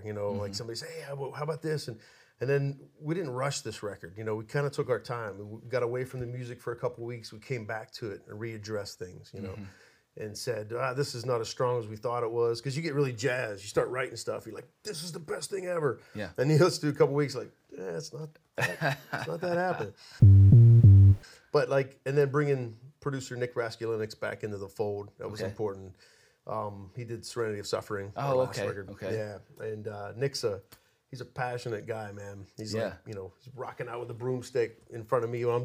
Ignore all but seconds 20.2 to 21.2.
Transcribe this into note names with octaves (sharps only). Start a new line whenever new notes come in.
G2
A#2
G2